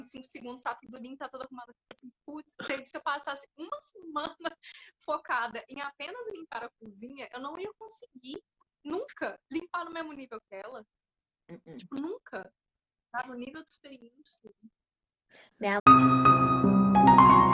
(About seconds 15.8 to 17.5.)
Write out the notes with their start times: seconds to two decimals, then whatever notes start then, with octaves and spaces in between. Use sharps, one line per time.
15.86 C3 D#6
16.25 C3 D#6
16.64 G3
16.95 G#5
17.03 C3 A#5
17.18 C6
17.30 C#6